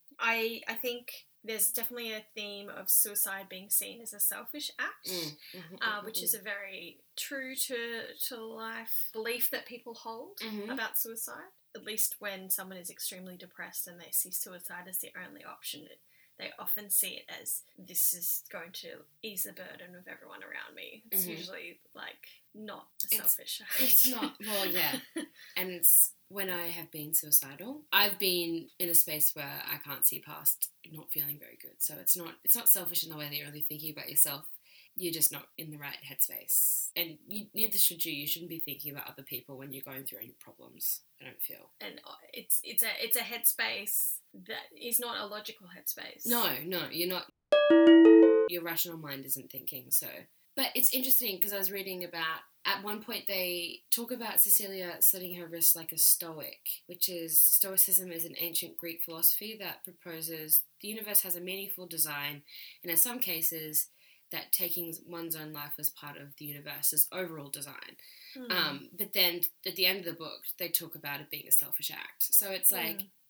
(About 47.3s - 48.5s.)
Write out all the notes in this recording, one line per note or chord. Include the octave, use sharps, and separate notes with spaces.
D5
E4
E4
A4
C5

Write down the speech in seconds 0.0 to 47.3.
I I think there's definitely a theme of suicide being seen as a selfish act. Mm. Uh, mhm, which is a very true to, to life belief that people hold Mhm. about suicide. At least when someone is extremely depressed and they see suicide as the only option, it, they often see it as this is going to ease the burden of everyone around me. It's Mhm. usually like not a It's- selfish. It's not. Well, yeah. And it's when I have been suicidal, I've been in a space where I can't see past not feeling very good. So it's not it's not selfish in the way that you're only thinking about yourself. You're just not in the right headspace, and you, neither should you. You shouldn't be thinking about other people when you're going through any problems. I don't feel. and it's it's a it's a headspace that is not a logical headspace. No, no, you're not.